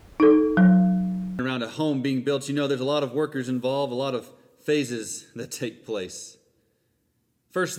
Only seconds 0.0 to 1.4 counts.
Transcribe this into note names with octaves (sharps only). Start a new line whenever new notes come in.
D#4 A4
F#3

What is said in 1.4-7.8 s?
around a home being built, you know there's a lot of workers involved, a lot of phases that take place. First,